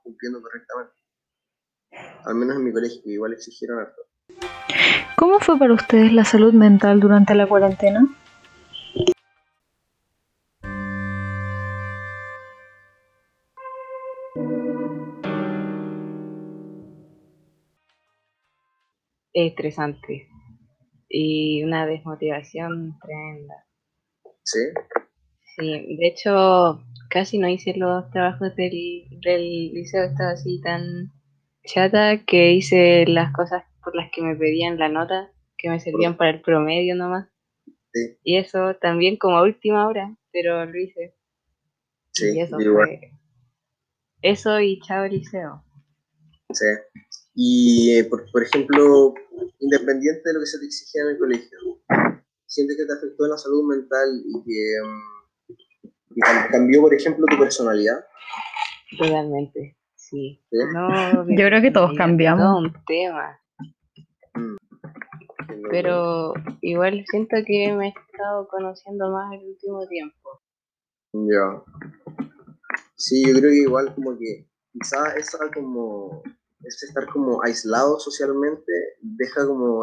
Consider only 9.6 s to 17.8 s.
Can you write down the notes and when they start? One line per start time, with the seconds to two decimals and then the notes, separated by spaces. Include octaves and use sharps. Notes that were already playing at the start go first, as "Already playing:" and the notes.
10.64 G2 C5 D5
13.57 C5
14.36 D#3 B3 D4 B4
15.24 D#3 F#3 G3 D4